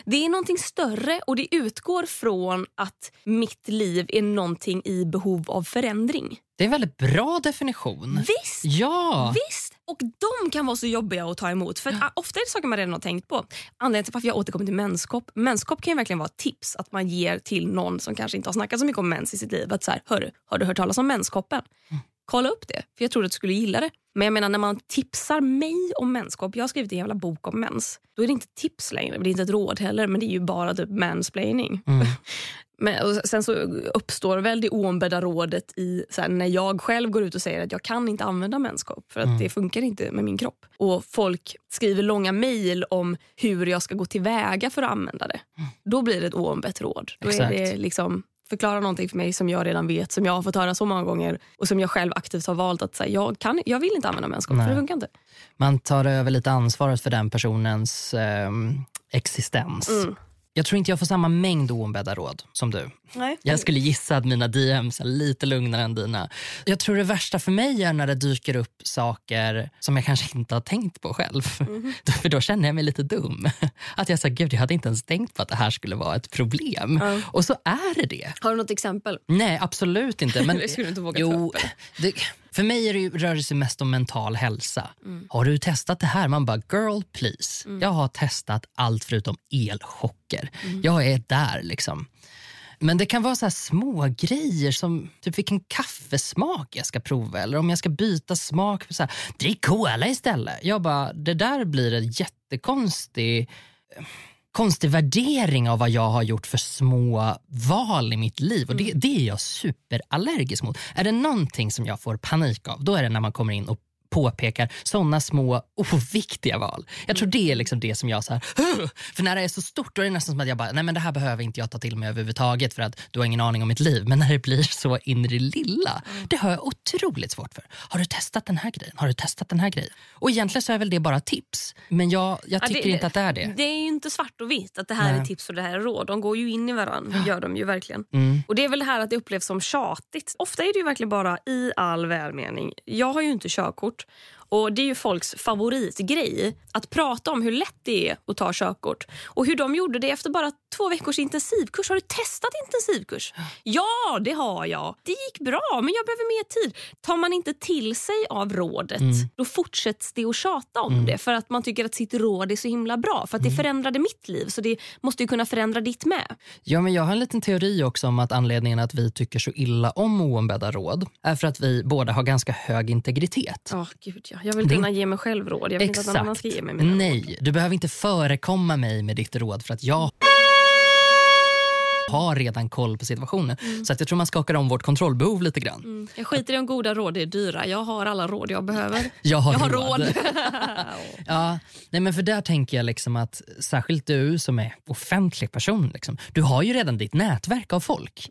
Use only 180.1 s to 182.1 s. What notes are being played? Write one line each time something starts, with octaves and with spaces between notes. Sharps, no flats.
C#5 C#6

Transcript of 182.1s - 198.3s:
har redan koll på situationen. Mm. Så att jag tror man skakar om vårt kontrollbehov lite grann. Mm. Jag skiter i om goda råd är dyra. Jag har alla råd jag behöver. Jag har, jag har råd. råd. ja, nej men för där tänker jag liksom att särskilt du som är offentlig person, liksom, du har ju redan ditt nätverk av folk.